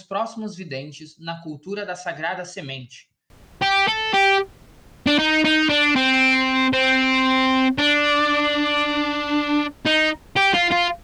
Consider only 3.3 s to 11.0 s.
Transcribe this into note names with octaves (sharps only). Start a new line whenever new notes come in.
G4
A4
G4
D4
D#4
D#4
D4
C4
C4
D4
D#4
G4
F4
F4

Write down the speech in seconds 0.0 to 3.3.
próximos videntes na cultura da sagrada semente,